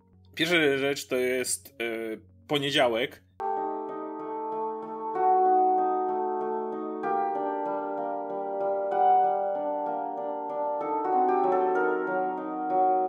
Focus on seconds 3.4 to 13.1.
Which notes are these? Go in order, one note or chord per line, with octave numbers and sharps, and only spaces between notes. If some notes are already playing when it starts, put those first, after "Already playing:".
Already playing: A3 G4
D#4
D#4
A3
A3
A3
A3 F#4
D#4
D#4
A3
A3
D#4
A#3 G4
D4
G3
A#3
G3
G3
G3 F#5
G3
D4
A#3
D4
D4
D#4 A4
F#4
C4
G4
F#3
A4
D#4 A#4
F#3
D#4
F#3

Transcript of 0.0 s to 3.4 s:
Pierwsza rzecz to jest e, poniedziałek,